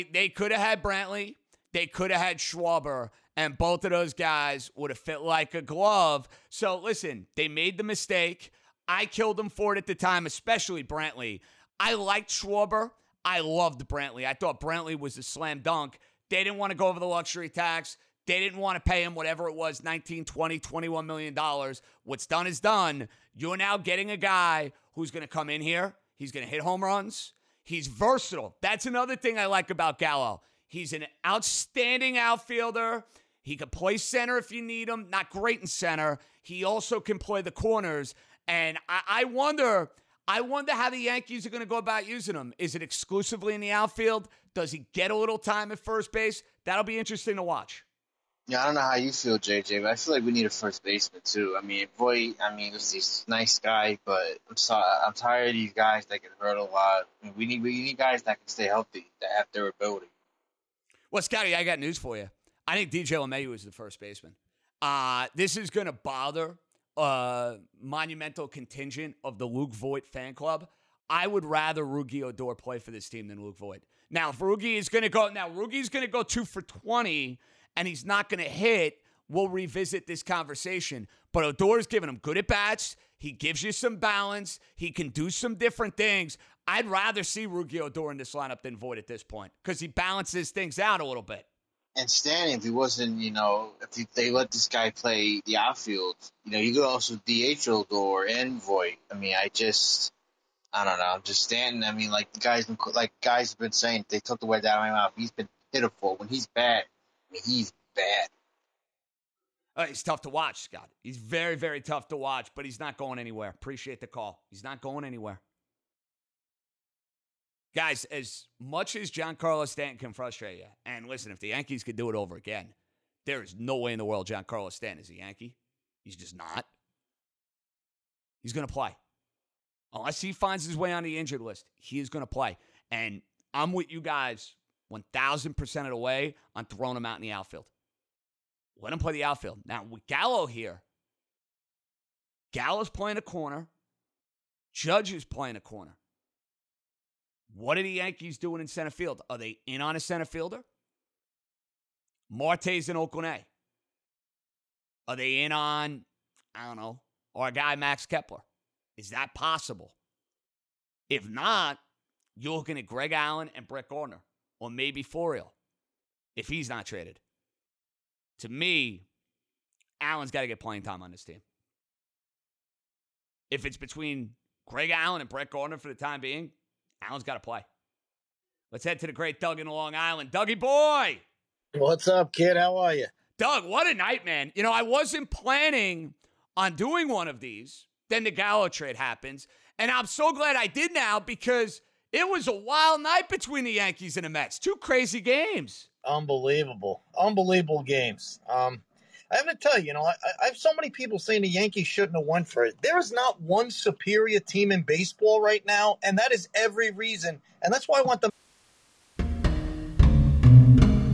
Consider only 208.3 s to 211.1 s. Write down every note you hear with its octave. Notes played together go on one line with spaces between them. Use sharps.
D#2
D#3
D2 C#3
C2 B2
D#3 G#3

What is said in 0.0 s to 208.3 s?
They could have had Brantley. They could have had Schwarber, and both of those guys would have fit like a glove. So listen, they made the mistake. I killed them for it at the time, especially Brantley. I liked Schwarber. I loved Brantley. I thought Brantley was a slam dunk. They didn't want to go over the luxury tax. They didn't want to pay him whatever it was 19, 20, 21 million dollars. What's done is done. You're now getting a guy who's going to come in here. He's going to hit home runs. He's versatile. That's another thing I like about Gallo. He's an outstanding outfielder. He can play center if you need him. Not great in center. He also can play the corners. And I, I wonder, I wonder how the Yankees are going to go about using him. Is it exclusively in the outfield? Does he get a little time at first base? That'll be interesting to watch. Yeah, I don't know how you feel, JJ, but I feel like we need a first baseman too. I mean, Voit, I mean, he's this nice guy, but I'm sorry, I'm tired of these guys that get hurt a lot. I mean, we need we need guys that can stay healthy, that have durability. Well, Scotty, I got news for you. I think DJ LeMahieu is the first baseman. Uh, this is going to bother a monumental contingent of the Luke Voit fan club. I would rather Rougned Odor play for this team than Luke Voit. Now, if Rougned is going to go, now Rougned's going to go two for 20 and he's not going to hit, we'll revisit this conversation. But Odor's giving him good at bats. He gives you some balance. He can do some different things. I'd rather see Rougned Odor in this lineup than Voit at this point because he balances things out a little bit. And Stanton, if he wasn't, you know, if they let this guy play the outfield, you know, you could also DH Odor and Voit. I mean, I just, I don't know, I'm just Stanton. I mean, like the guys, like guys have been saying, they took the word out of my mouth. He's been pitiful. When he's bad, he's bad. Uh, he's tough to watch, Scott. He's very, very tough to watch, but he's not going anywhere. Appreciate the call. He's not going anywhere. Guys, as much as Giancarlo Stanton can frustrate you, and listen, if the Yankees could do it over again, there is no way in the world Giancarlo Stanton is a Yankee. He's just not. He's going to play. Unless he finds his way on the injured list, he is going to play. And I'm with you guys 1,000% of the way on throwing him out in the outfield. Let him play the outfield. Now, with Gallo here, Gallo's playing a corner. Judge is playing a corner. What are the Yankees doing in center field? Are they in on a center fielder? Marte's in Oakland A. Are they in on, I don't know, or a guy Max Kepler? Is that possible? If not, you're looking at Greg Allen and Brett Gardner, or maybe Florial, if he's not traded. To me, Allen's got to get playing time on this team. If it's between Greg Allen and Brett Gardner for the time being, Allen's got to play. Let's head to the great Doug in Long Island. Dougie boy! What's up, kid? How are you? Doug, what a night, man. You know, I wasn't planning on doing one of these. Then the Gallo trade happens. And I'm so glad I did now because it was a wild night between the Yankees and the Mets. Two crazy games. Unbelievable. Unbelievable games. Um, I have to tell you, you know, I, I have so many people saying the Yankees shouldn't have won for it. There is not one superior team in baseball right now, and that is every reason. And that's why I want the